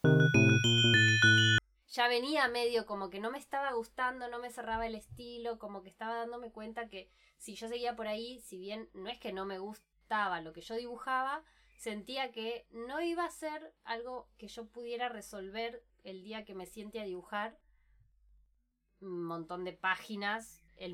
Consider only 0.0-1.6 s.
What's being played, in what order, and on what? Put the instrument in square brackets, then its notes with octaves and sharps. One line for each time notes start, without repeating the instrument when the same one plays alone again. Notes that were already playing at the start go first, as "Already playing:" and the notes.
[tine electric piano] C3 D#3 [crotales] F#6
[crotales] F#6
[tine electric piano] A2 C3 [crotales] D#7
[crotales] F#6
[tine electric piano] A#2 [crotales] G7
[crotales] G7
[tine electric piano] A#2
[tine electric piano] A2 [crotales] A6
[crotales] D#7
[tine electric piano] A2 [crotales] F#6
[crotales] F#7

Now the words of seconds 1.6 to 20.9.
ya venía medio como que no me estaba gustando, no me cerraba el estilo, como que estaba dándome cuenta que si yo seguía por ahí, si bien no es que no me gustaba lo que yo dibujaba, sentía que no iba a ser algo que yo pudiera resolver el día que me siente a dibujar un montón de páginas, el